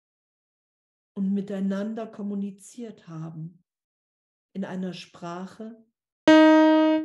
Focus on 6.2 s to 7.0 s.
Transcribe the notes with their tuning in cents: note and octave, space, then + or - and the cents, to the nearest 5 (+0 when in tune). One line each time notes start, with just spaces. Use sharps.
D#4 +10